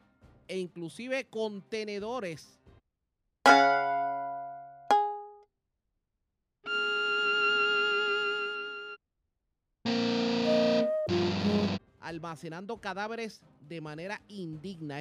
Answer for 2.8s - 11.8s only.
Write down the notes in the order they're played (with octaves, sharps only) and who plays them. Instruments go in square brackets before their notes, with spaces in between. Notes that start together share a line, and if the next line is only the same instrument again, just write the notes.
[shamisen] C#3 C#4 [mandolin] F5 F#5 B5
[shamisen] G#4
[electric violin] G#4 F6
[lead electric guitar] A#3 C4
[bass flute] D#5
[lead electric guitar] G2 F3 [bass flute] F4
[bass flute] G#3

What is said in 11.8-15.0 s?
almacenando cadáveres de manera indigna.